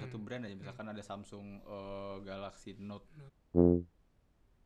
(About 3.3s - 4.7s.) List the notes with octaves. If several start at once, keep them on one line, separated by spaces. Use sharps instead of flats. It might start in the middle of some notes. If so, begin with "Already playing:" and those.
F2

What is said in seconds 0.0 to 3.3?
satu Hmm. brand aja, misalkan ada Samsung eh, Galaxy Note